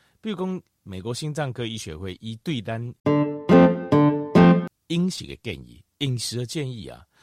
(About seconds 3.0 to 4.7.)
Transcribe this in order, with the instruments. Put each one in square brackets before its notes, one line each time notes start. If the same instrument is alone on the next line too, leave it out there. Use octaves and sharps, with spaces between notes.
[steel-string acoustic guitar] D3
F3 A3 C4
D3
F3 A3 C4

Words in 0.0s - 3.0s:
譬如讲美国心脏科医学会伊对咱